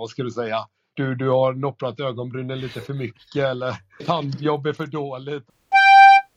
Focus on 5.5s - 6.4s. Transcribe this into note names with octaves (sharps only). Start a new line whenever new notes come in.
G5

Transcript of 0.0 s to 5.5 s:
Vad ska du säga? Du, du har nopprat ögonbrynen lite för mycket eller tandjobb är för dåligt.